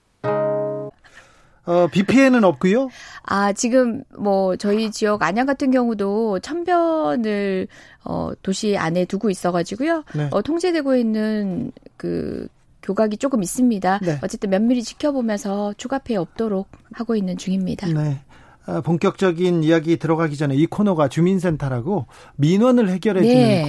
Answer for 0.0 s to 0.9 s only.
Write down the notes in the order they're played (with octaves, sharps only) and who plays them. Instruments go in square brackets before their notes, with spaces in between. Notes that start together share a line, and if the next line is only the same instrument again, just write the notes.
[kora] C#3 G#3 D#4